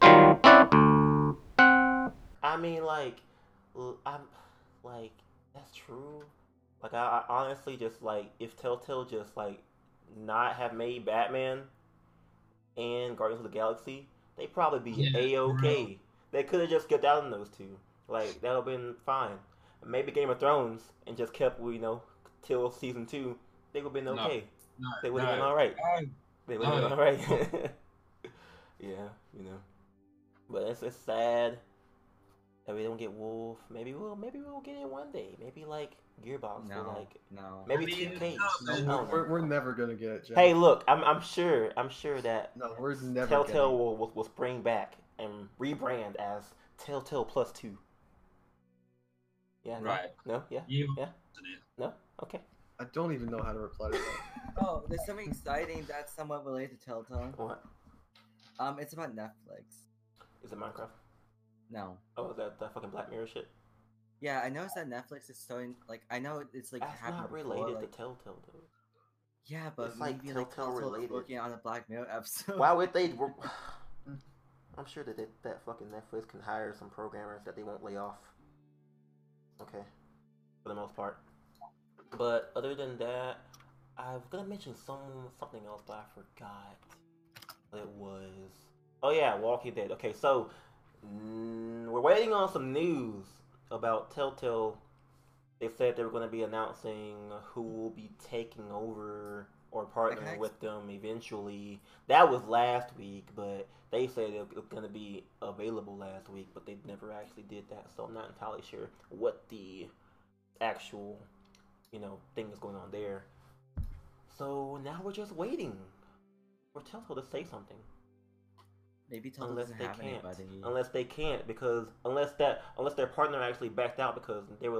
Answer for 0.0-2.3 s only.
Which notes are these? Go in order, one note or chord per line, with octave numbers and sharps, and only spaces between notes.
D#3 F#3 G3 F4 C5
C4 C#4 E4 D5 F#5
D2
C4 F#5